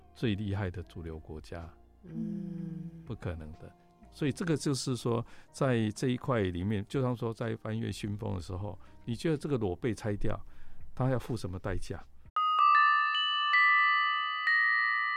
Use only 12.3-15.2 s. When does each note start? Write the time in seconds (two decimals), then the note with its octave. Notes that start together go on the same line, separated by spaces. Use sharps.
12.36 D#6
12.59 D6
12.75 A6
13.15 F#7
13.53 B6
14.47 A#6